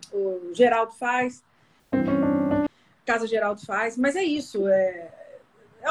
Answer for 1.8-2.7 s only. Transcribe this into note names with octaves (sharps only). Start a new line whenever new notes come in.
G2 E3 C4
C#4
D4
D4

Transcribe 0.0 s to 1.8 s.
o, Geraldo faz,